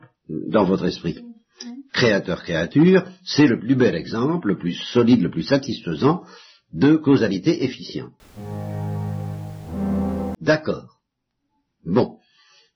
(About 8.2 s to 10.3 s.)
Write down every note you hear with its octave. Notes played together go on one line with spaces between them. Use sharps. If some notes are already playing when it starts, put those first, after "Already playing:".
G#2 D#3
E2 E3 G3 A#3 C4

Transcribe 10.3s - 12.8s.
D'accord. Bon.